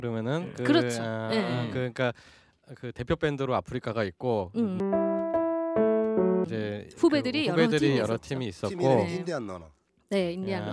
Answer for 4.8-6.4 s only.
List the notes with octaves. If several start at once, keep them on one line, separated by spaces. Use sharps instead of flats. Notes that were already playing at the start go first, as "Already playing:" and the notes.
Already playing: G3
E4
E4
A3
F#3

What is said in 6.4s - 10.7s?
이제 후배들이 그 여러 후배들이 팀이 여러. 팀이 있었고 팀이 네. 인디안 너너. 네, 인디안 런.